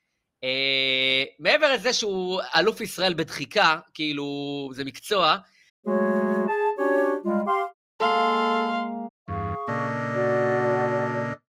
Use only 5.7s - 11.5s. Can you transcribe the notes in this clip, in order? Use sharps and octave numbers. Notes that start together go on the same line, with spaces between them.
F#3 G#3 A3 F#4 G#4 C#5
G#4 A5
C#4 D4 F#4 G4 C#5
G3 G#3 F4
G4 F5 C6
G#3 A#3 A4 F5 C6
E2 G2 G#4 F5 C#6
A#2 C#3 A#3 D4 A4 D#5
F#4 D5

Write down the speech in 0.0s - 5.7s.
uh, מעבר לזה שהוא אלוף ישראל בדחיקה, כאילו, זה מקצוע,